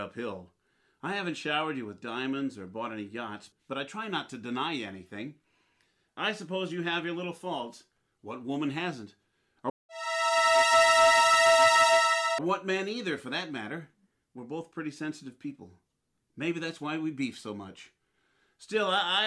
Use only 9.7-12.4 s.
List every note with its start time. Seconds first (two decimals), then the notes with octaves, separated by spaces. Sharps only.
9.89 E5 A#5